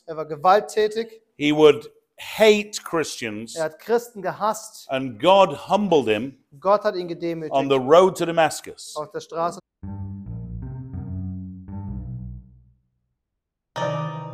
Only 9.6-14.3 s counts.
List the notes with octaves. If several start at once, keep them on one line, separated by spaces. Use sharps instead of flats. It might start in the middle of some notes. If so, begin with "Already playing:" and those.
G2
A#1
C3
F#2
G2
B1
C3 D#3 E3 D#4 D5